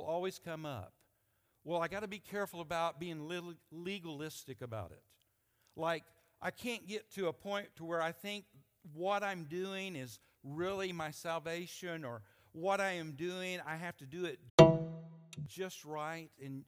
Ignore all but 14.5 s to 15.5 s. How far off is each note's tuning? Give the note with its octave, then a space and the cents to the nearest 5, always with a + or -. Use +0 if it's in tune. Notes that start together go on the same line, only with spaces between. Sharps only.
E3 -25